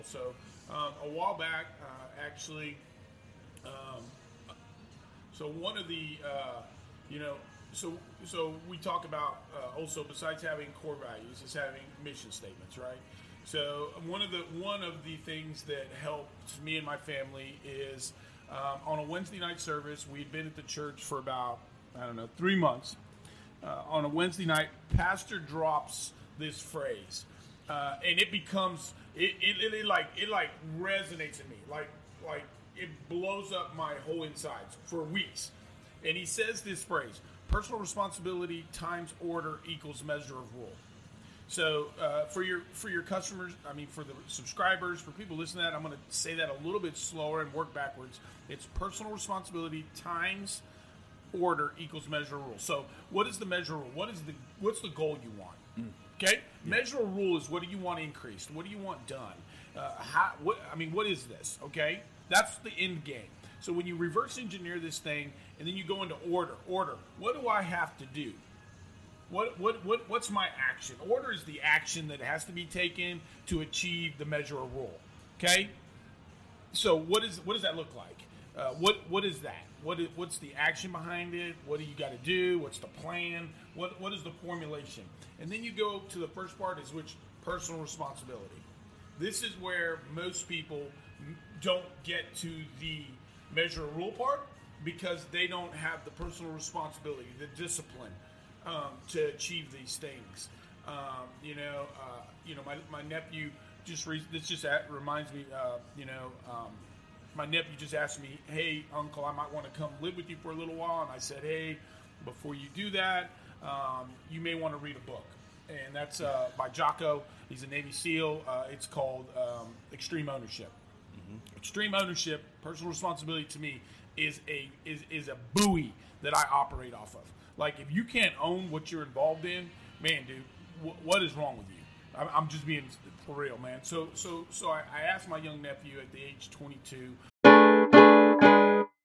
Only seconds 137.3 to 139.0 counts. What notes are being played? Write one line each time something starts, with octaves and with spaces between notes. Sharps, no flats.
A3 D4 G#4 B4
A3 D4 G#4 B4
G#3 D4 G#4 B4